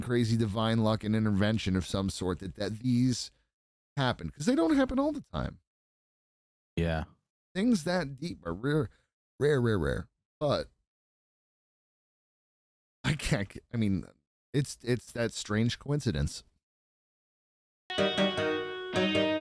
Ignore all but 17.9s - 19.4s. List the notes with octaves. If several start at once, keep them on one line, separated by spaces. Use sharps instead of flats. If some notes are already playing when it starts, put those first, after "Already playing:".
Already playing: F#4
D#3 G3
D#3 G3
D#3
F#3 D#4
D#3 G3